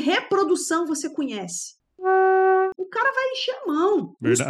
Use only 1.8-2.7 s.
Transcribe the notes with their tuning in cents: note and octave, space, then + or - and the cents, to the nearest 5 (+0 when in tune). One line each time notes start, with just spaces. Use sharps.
F#4 +40